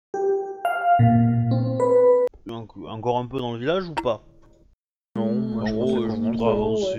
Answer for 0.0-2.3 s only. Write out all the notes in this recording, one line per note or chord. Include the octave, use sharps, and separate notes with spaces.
G4
F5
A#2
C4
B4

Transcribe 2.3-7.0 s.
un- encore un peu dans le village ou pas? Non, Mm, moi, En je gros, je voudrais ouais. avancer.